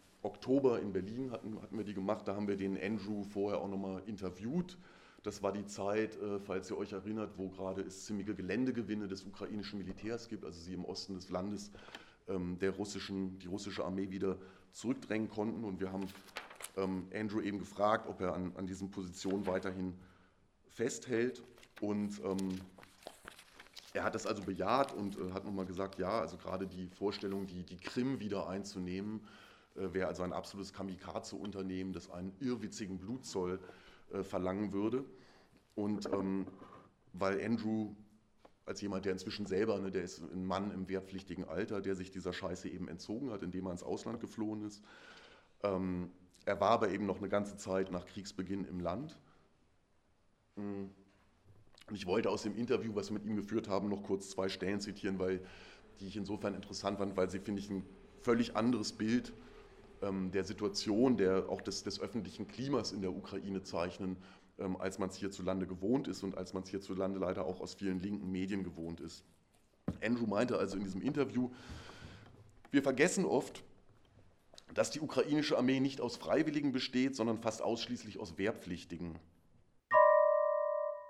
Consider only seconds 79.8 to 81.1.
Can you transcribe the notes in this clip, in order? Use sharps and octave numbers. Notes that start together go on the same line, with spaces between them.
D5 D#5 B5 C6 D6 A#6